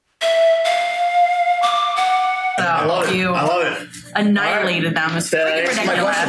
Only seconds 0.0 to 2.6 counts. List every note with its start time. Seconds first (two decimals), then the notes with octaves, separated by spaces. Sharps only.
0.22 E5
0.65 F5
1.62 D6
1.96 F#5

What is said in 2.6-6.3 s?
so I love it. you I love it. annihilated them. It's That freaking answers my question.